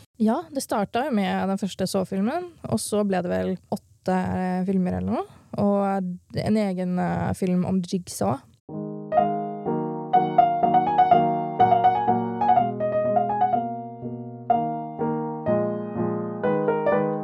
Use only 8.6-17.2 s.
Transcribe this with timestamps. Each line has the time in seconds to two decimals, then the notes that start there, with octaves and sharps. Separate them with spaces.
8.69 D#3 G#3
9.12 D#5
9.17 D#3 G#3 F5
9.66 D#3 F#3 A#3
10.13 D#3 F#3 A#3 F#5
10.38 F5
10.62 D#3 F#3 A#3 F5
10.74 F#5
10.87 G#5
10.98 F#5
11.11 D#3 F#3 A#3 F5
11.59 A#2 F#3 A#3 F#5
11.71 F5
11.84 F#5
11.95 G#5
12.07 A#2 F#3 A#3 F#5
12.41 G#5
12.48 F#5
12.56 B2 G#3 F5
12.80 D#5
12.92 D#5
13.04 B2 G#3 D#5
13.16 F5
13.29 G#5
13.41 F#5
13.52 B2 A#3 F5
14.02 B2 A#3
14.50 D#3 A#3 F5
14.99 D#3 A#3
15.46 A#2 F3 G#3 D#5
15.95 A#2 F3 G#3
16.43 D#3 G#3 B4
16.68 A#4
16.86 D5
16.91 D#3 G#3 B4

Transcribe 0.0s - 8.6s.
Ja, det starta jo med den første så-filmen, og så ble det vel åtte eh, filmer eller noe. Og en egen eh, film om Jigsaw.